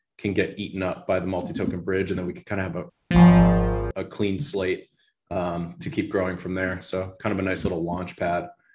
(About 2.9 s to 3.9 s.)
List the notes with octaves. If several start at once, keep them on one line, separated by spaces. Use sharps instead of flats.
G#1 F3